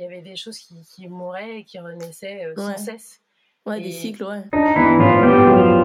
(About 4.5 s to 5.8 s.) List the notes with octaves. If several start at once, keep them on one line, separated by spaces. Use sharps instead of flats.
D4 D#4
E3 B3 E4
A2 F3 F4
G3 B3 G4
F3 F#3 F4